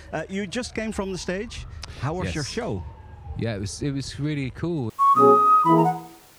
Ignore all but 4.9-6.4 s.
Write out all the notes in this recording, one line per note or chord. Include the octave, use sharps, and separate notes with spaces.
C#6
B2 F#3 C#4 G#4 D#6
E3 A#3 E4 G#4 B5
A#5
F#5